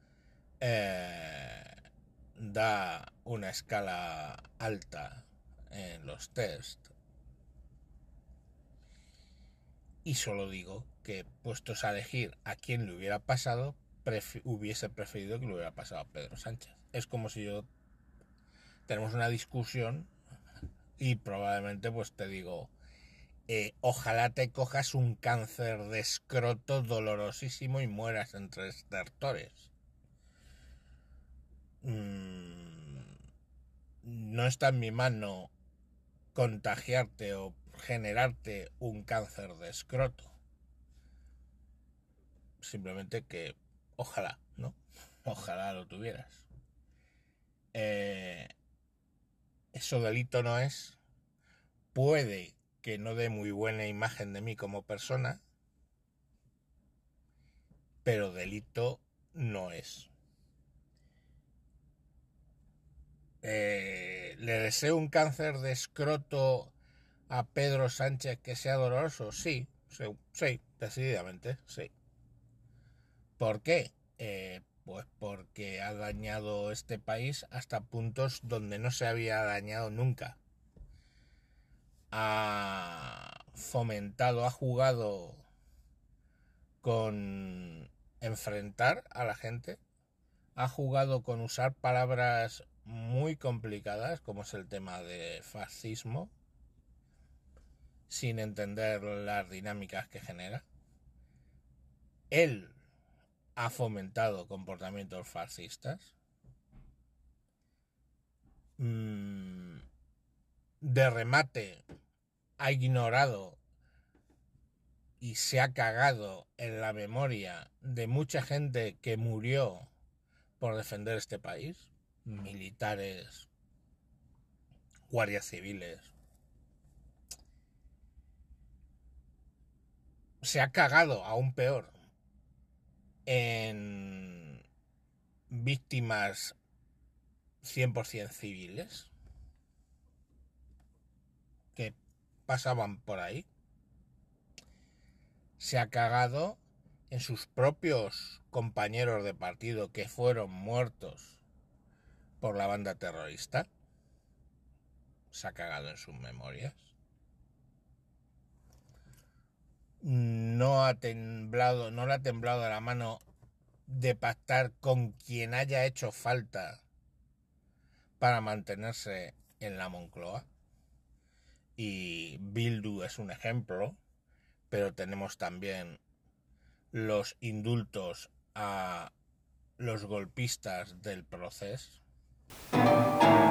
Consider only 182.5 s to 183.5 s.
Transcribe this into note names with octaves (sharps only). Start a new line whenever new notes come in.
A#2 D3 D#3 B3 C4
D5 G5
A2 D#3 A#3 E4 G#5 A#5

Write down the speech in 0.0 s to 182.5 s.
eh, da una escala alta en los test. Y solo digo que puestos a elegir a quién le hubiera pasado, hubiese preferido que le hubiera pasado a Pedro Sánchez. Es como si yo tenemos una discusión y probablemente pues te digo, eh, ojalá te cojas un cáncer de escroto dolorosísimo y mueras entre estertores. Mm, no está en mi mano contagiarte o generarte un cáncer de escroto. Simplemente que ojalá, ¿no? Ojalá lo tuvieras. Eh, eso delito no es. Puede que no dé muy buena imagen de mí como persona, pero delito no es. Eh, ¿Le deseo un cáncer de escroto a Pedro Sánchez que sea doloroso? Sí, sí, decididamente, sí. ¿Por qué? Eh, pues porque ha dañado este país hasta puntos donde no se había dañado nunca. Ha fomentado, ha jugado con enfrentar a la gente, ha jugado con usar palabras muy complicadas, como es el tema de fascismo, sin entender las dinámicas que genera. Él ha fomentado comportamientos fascistas. Mm, de remate ha ignorado y se ha cagado en la memoria de mucha gente que murió por defender este país, militares, guardias civiles. Se ha cagado aún peor en víctimas 100% civiles que pasaban por ahí. Se ha cagado en sus propios compañeros de partido que fueron muertos por la banda terrorista. Se ha cagado en sus memorias. no ha temblado, no le ha temblado la mano de pactar con quien haya hecho falta para mantenerse en la Moncloa. Y Bildu es un ejemplo, pero tenemos también los indultos a los golpistas del proceso.